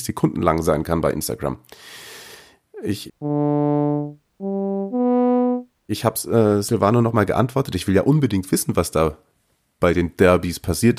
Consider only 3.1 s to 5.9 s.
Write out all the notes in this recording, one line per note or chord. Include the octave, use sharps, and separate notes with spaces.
D3
G3
B3